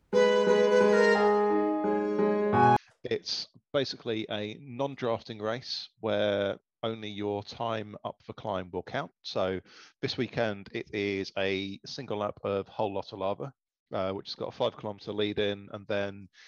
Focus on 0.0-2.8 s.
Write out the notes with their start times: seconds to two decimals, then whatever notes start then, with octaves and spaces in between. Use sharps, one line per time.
0.13 G#3 B4
0.47 G#3 B4
0.70 B4
0.80 G#3
0.93 A#4
1.15 G#4
1.50 D#4
1.83 G#3 C#5
2.19 G#3
2.52 B2 G#5